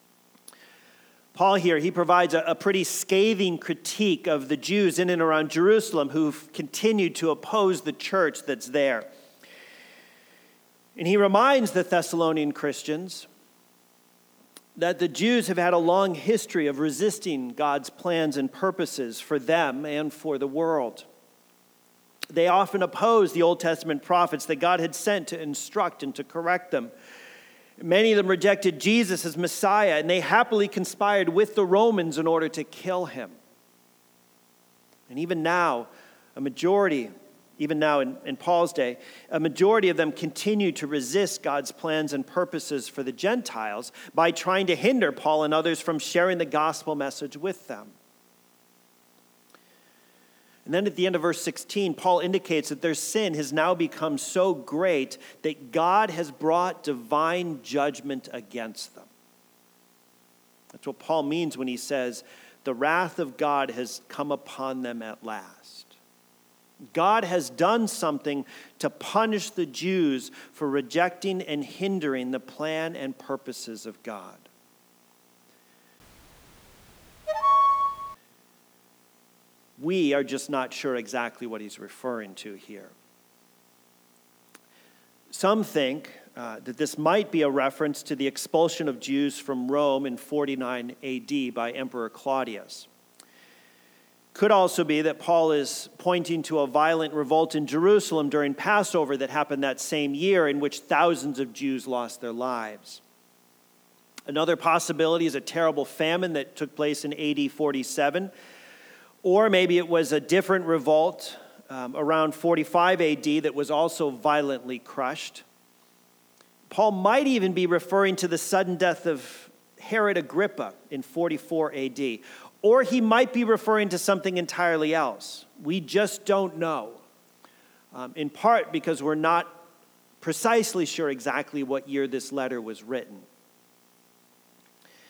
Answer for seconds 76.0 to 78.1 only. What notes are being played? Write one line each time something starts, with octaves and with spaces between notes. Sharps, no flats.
D#5
A5
C#6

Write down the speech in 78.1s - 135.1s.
We are just not sure exactly what he's referring to here. Some think uh, that this might be a reference to the expulsion of Jews from Rome in 49 AD by Emperor Claudius. Could also be that Paul is pointing to a violent revolt in Jerusalem during Passover that happened that same year, in which thousands of Jews lost their lives. Another possibility is a terrible famine that took place in AD 47. Or maybe it was a different revolt um, around 45 AD that was also violently crushed. Paul might even be referring to the sudden death of Herod Agrippa in 44 AD, or he might be referring to something entirely else. We just don't know. Um, in part because we're not precisely sure exactly what year this letter was written.